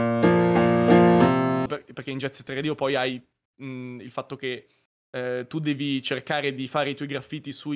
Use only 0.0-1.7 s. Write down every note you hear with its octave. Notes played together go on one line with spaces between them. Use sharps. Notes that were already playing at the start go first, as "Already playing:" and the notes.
Already playing: A#2
F3 A#3
A#2
F3 A#3
C3